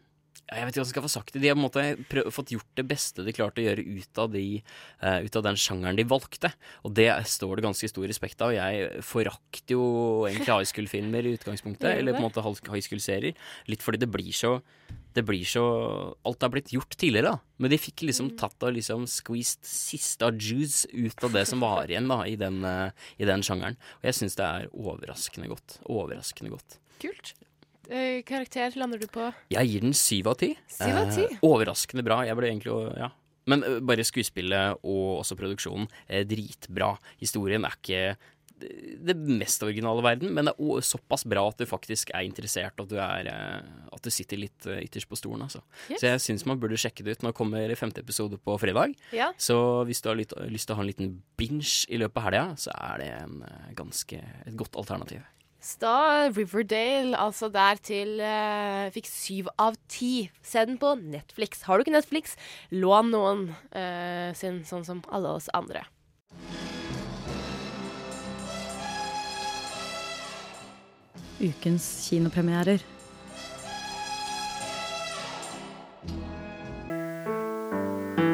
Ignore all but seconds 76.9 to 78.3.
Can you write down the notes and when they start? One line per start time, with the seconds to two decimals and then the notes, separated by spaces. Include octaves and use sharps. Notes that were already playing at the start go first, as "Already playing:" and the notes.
Already playing: E3 E4
77.26 A3
77.72 G2
78.18 E3